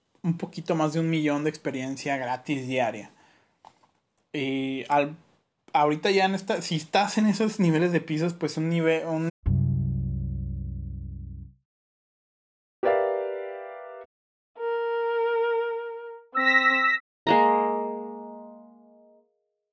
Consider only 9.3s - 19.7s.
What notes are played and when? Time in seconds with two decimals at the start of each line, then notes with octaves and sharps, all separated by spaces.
9.46 C2 F#2
12.83 G4 A#4 B4 D5 E5 F5
14.59 A#4
16.34 C4 E6 A#6 B6
17.27 G#3 A#3 A#5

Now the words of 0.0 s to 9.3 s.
un poquito más de un millón de experiencia gratis diaria. Y al, ahorita ya en esta, si estás en esos niveles de pisos, pues un nivel, un